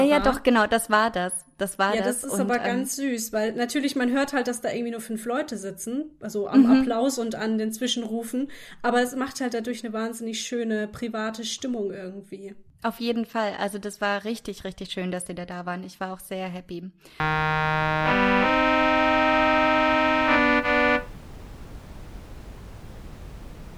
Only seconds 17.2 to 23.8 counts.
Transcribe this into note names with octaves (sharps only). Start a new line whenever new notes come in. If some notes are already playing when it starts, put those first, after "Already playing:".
Already playing: D#3
G3 B3
C4 D#4
B3 D4
B3 D4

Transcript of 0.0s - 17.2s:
Ja, ja, doch, genau, das war das. Das war ja, das. Ja, das ist und, aber ähm, ganz süß, weil natürlich man hört halt, dass da irgendwie nur fünf Leute sitzen, also am mhm. Applaus und an den Zwischenrufen, aber es macht halt dadurch eine wahnsinnig schöne private Stimmung irgendwie. Auf jeden Fall. Also das war richtig, richtig schön, dass die da da waren. Ich war auch sehr happy.